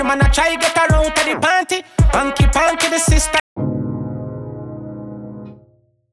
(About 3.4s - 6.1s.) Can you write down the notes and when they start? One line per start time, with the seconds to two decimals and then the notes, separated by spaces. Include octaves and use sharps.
3.56 C#2 G#2 B2 D3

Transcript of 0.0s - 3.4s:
man a try get out of the panty. Punky punky the sister